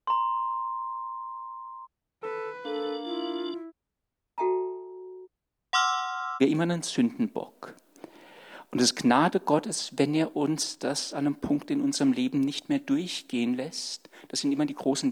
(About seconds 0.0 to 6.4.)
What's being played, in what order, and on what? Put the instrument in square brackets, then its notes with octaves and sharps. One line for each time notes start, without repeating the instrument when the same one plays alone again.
[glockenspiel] A#5 C6
[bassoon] A4 [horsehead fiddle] B4
[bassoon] A#3 [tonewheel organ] D4 [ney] A4
[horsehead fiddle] E4 [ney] F4
[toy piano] F#4 A4 E5 G5 A5 A#5
[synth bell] F#5 C6 D6 E6 F6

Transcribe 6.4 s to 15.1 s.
wir immer einen Sündenbock. Und es ist Gnade Gottes, wenn er uns das an einem Punkt in unserem Leben nicht mehr durchgehen lässt. Das sind immer die großen